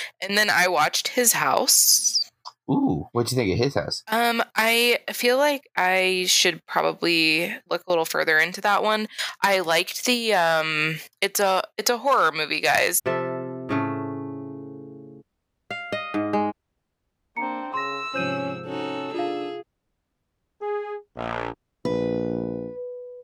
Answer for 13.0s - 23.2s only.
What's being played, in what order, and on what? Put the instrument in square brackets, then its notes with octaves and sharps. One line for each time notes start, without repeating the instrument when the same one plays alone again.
[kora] C3 F3 A4 E5
A2 C#3 A3
F5
D#5
G#2
G#3
[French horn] A#3 [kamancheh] C4 D4 [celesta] A#5 C#7
[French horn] C#3 [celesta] C6 A#6 [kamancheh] E6
[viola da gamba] G#2 C3 F3 [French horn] C#4 [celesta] C5 G6 D#7
[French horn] C#4 [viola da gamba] D#4 F#4 [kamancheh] A4 E6
[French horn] D4 [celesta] F4 F5 [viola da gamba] G#4
[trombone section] G#4
A#1
[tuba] A#1 [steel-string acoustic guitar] B4